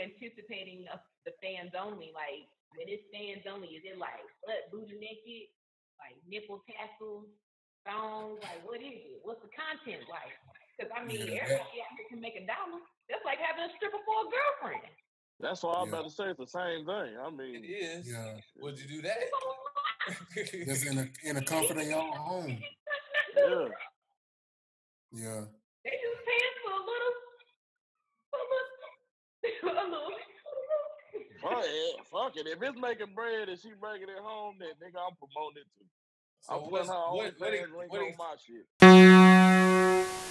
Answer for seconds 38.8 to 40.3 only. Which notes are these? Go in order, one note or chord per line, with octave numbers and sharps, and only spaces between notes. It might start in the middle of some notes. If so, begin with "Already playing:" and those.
F#3